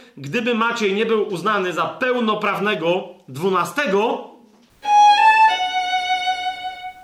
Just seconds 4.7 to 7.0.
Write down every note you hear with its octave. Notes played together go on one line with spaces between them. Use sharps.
G#5
A5
F#5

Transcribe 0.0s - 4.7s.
gdyby Maciej nie był uznany za pełnoprawnego dwunastego,